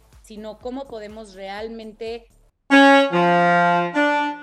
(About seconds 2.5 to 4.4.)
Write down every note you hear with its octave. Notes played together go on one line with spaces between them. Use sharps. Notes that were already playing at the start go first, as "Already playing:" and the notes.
C#4
F3
D4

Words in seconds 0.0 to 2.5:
sino cómo podemos realmente